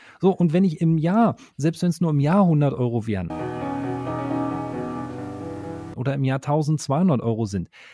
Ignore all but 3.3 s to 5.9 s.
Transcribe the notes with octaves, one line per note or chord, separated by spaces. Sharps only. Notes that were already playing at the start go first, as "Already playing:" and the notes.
Already playing: E2 D#4
B2
B2 C#4
B2
E2 D#4
C#4
B2 D#4
E2
B2
G2
G2
E3
E3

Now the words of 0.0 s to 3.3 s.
So, und wenn ich im Jahr, selbst wenn es nur im Jahr 100 Euro wären